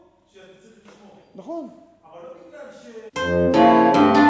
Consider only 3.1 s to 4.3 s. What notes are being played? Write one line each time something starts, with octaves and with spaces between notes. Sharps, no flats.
F2 C5
C#3 F3 A#3 E4 C#5
G2 A3 C4 G4
D4 F4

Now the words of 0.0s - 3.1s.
שאתה צריך לשמור. נכון. אבל לא בגלל ש...